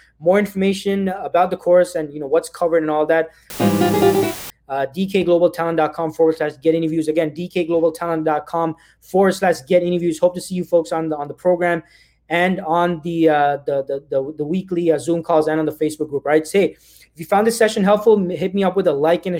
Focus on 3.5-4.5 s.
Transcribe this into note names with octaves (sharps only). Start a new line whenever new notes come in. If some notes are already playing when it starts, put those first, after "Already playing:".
G#2 E3 G3 D#4 F4
F4 G4
G#4
F4 G4
G4
E4 F#4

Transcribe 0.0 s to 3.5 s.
More information about the course and you know what's covered and all that